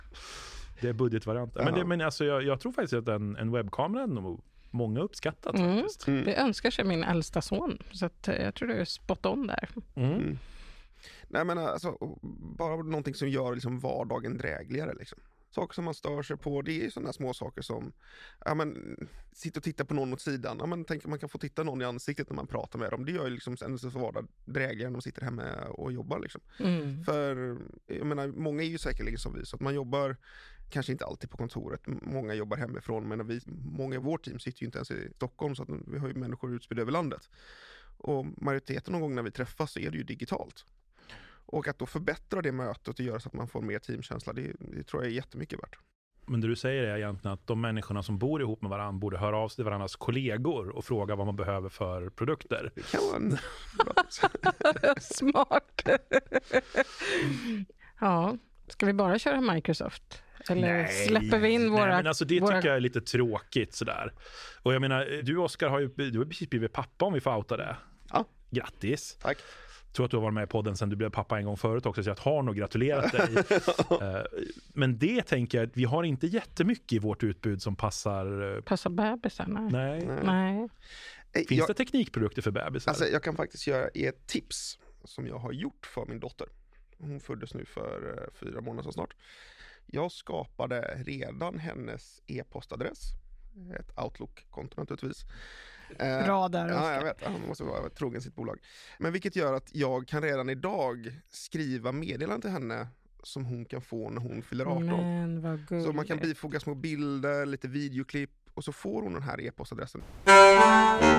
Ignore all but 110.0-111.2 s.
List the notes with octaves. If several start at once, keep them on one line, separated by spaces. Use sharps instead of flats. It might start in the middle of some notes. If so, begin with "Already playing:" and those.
G3
A3
D#2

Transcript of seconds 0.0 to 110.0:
Det är budgetvarianten. Men, det, men alltså, jag, jag tror faktiskt att en, en webbkamera är nog många uppskattat Mm. faktiskt. Det önskar sig min äldsta son, så att eh, jag tror du är spot on där. Mm. Nej men alltså, bara någonting som gör liksom vardagen drägligare. Liksom. Saker som man stör sig på, det är sådana små saker som, ja men, sitta och titta på någon åt sidan, ja men tänk man kan få titta någon i ansiktet när man pratar med dem. Det gör ju liksom ens vardag drägligare när de sitter hemma och jobbar liksom. Mm. För, jag menar, många är ju säkerligen som vi, så att man jobbar kanske inte alltid på kontoret, många jobbar hemifrån, men vi, många i vårt team sitter ju inte ens i Stockholm, så att vi har ju människor utspridda över landet. Och majoriteten av gångerna när vi träffas så är det ju digitalt. Och att då förbättra det mötet och göra så att man får mer teamkänsla, det, det tror jag är jättemycket värt. Men det du säger är egentligen att de människorna som bor ihop med varandra borde höra av sig till varandras kollegor och fråga vad man behöver för produkter. Det kan vara en Smart. ja, ska vi bara köra Microsoft? Eller släpper vi in våra... Nej, men alltså det våra... tycker jag är lite tråkigt sådär. Och jag menar, du Oskar har ju, du har precis blivit pappa om vi får outa det. Ja. Grattis! Tack. Tror att du har varit med i podden sen du blev pappa en gång förut också, så jag har nog gratulerat dig. Eh, Men det tänker jag, att vi har inte jättemycket i vårt utbud som passar. eh, Passar bebisarna? Nej. Nej. Eh, Finns jag, det teknikprodukter för bebisar? alltså, jag kan faktiskt göra ett tips som jag har gjort för min dotter. Hon föddes nu för fyra månader sedan snart. Jag skapade redan hennes e-postadress, ett Outlook-konto naturligtvis. Eh, Bra där, Ja, Oskar. jag vet. Han måste vara trogen sitt bolag. Men vilket gör att jag kan redan idag skriva meddelanden till henne som hon kan få när hon fyller 18. Men vad. Så man kan bifoga små bilder, lite videoklipp och så får hon den här e-postadressen.